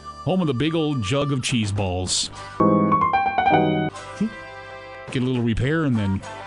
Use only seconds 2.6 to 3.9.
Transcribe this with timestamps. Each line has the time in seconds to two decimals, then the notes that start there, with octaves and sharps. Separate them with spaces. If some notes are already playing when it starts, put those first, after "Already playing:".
Already playing: G#2 E3 G3 C4 D#4 C#6
2.92 C#6
3.01 C6
3.13 G5
3.26 G5
3.38 F#5
3.46 G5
3.50 F#2 D#3 G3 B3 D#4 F#5